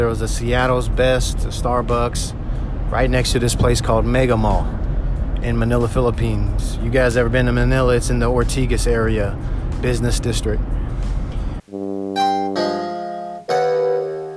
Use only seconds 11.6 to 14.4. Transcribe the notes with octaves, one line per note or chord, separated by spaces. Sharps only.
G2
G5 C6
F3 G#3
D#2 B4 F#5